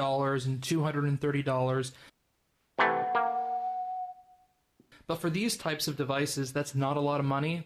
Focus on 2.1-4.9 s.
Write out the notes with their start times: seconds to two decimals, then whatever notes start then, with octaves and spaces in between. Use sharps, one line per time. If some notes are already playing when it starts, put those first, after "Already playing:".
2.79 C3 E3 A3 F#5
3.15 A#3